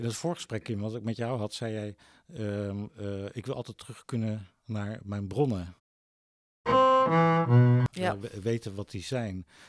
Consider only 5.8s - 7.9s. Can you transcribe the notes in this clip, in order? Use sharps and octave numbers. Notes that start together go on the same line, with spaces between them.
C4
E3
B2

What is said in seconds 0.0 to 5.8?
In het voorgesprek, Kim, wat ik met jou had, zei jij... ehm, eh, ik wil altijd terug kunnen naar mijn bronnen.